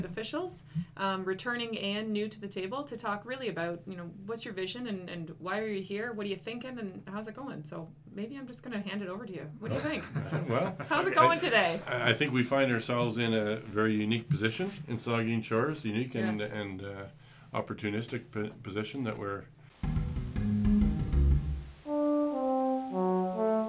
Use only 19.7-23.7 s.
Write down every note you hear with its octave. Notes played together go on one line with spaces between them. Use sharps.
D#2
B2
B2
G#2
G#3
D#3
B1
C#2
D#3
D4
C4
F#3
A3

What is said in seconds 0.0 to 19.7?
officials, um, returning and new to the table, to talk really about, you know, what's your vision and, and why are you here? What are you thinking and how's it going? So maybe I'm just going to hand it over to you. What do you think? Well, How's it going today? I, I think we find ourselves in a very unique position in Saugeen Shores, unique and Yes. and uh, opportunistic po- position that we're